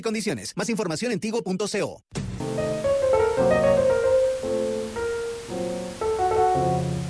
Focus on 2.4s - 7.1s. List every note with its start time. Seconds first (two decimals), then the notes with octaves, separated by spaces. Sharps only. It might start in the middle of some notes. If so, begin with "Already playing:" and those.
Already playing: C3 D#3 A3
2.58 D#5
2.84 C#5
3.02 C5
3.13 A4
3.19 A#4
3.37 C3 F#3 A#3 C5
3.51 D#5
3.64 C#5
3.77 C5
3.90 A#4
4.04 C5
4.43 A#2 A3 C4
4.96 A#4
5.48 A#2 F#3 C4
6.01 A4
6.19 F#4
6.31 A4
6.36 F#4
6.54 F2 C#3 F3 C4